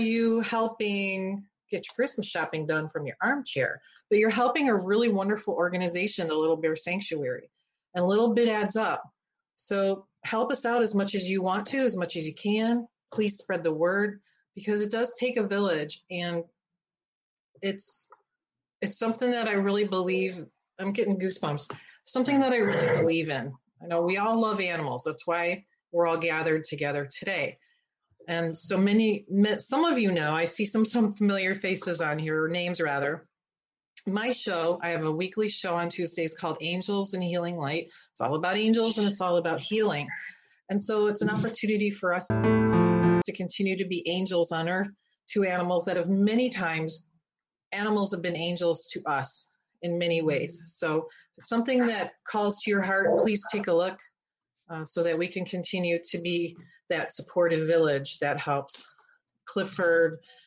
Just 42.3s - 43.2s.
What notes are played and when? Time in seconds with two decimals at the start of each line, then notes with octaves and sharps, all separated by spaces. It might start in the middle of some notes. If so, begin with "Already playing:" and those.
Already playing: A2 G3
42.44 A3
42.73 F3
43.03 F3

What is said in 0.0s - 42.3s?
you helping get your Christmas shopping done from your armchair, but you're helping a really wonderful organization, the Little Bear Sanctuary. And a little bit adds up. So help us out as much as you want to, as much as you can. Please spread the word because it does take a village and it's it's something that I really believe I'm getting goosebumps. Something that I really believe in. I know we all love animals. That's why we're all gathered together today. And so many, some of you know, I see some some familiar faces on here, or names rather. My show, I have a weekly show on Tuesdays called Angels and Healing Light. It's all about angels and it's all about healing. And so it's an opportunity for us